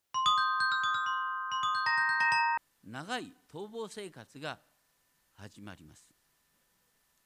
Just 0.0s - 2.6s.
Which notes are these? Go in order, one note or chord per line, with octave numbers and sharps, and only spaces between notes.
C6
D#6
G6
G6
F6
D#6
F6
C6
C6
D#6
G6
A#5 A#6
G6
G6
A#5 A#6
A#5 A#6